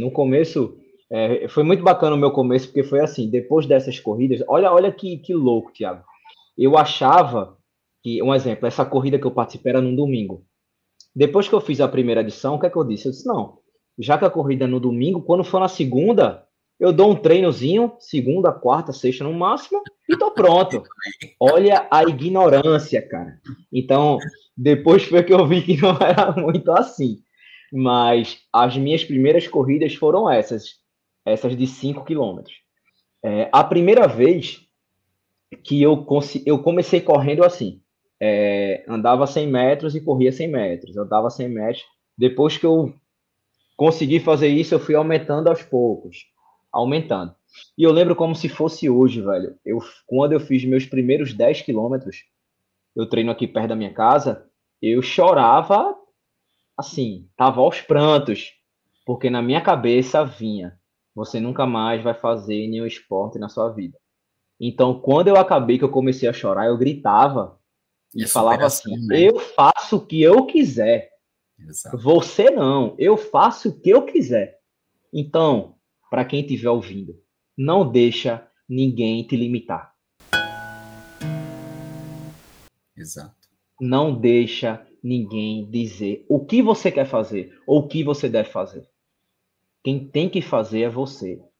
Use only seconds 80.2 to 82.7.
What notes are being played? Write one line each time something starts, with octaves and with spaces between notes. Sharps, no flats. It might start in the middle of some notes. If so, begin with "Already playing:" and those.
A2 G#5 F#6
A2 C3 D#3